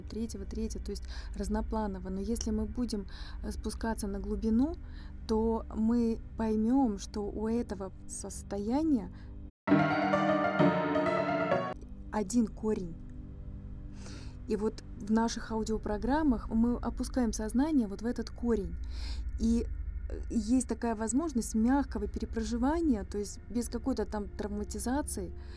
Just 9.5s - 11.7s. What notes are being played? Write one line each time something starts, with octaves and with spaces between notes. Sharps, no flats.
G2 D#3 E5
F5
F#5
F5
D5
D#5
F5
F#2 D3 F3 D#5
D#5
E5
E5
F5
E5
B2 C#5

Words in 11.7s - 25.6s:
один корень. И вот в наших аудиопрограммах мы опускаем сознание вот в этот корень. И э, есть такая возможность мягкого перепроживания, то есть без какой-то там травматизации,